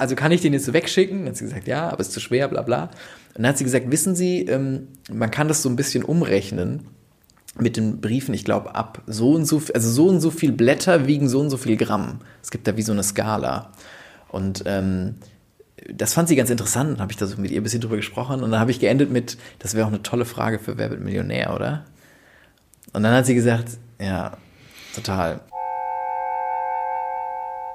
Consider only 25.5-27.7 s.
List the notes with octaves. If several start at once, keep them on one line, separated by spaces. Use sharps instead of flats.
C5 F#5 G#5 A5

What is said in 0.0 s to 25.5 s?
also kann ich den jetzt so wegschicken? Dann hat sie gesagt, ja, aber ist zu schwer, bla bla. Und dann hat sie gesagt, wissen Sie, ähm, man kann das so ein bisschen umrechnen mit den Briefen, ich glaube, ab so und so, also so und so viel Blätter wiegen so und so viel Gramm. Es gibt da wie so eine Skala. Und ähm, das fand sie ganz interessant, habe ich da so mit ihr ein bisschen drüber gesprochen und dann habe ich geendet mit, das wäre auch eine tolle Frage für Wer wird Millionär, oder? Und dann hat sie gesagt, ja, total.